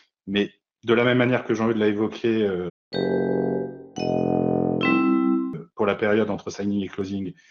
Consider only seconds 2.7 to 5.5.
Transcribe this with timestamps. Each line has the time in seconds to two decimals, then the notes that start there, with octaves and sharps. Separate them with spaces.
2.93 F#1 G4 B4
3.96 F1 D#5 F#5
4.81 G3 C4 E4